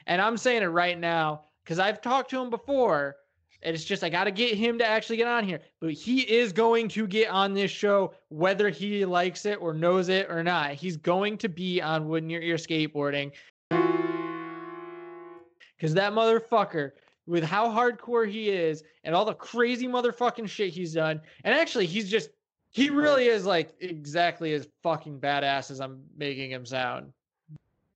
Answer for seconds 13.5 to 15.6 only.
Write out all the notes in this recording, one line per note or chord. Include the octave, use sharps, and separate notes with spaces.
E3 F4 F#4